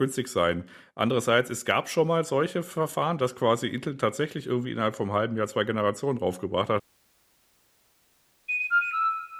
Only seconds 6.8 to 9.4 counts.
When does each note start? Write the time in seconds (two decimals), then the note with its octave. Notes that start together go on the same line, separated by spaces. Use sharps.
8.49 D#7
8.60 D#7
8.71 F6
8.81 D#7
8.92 E6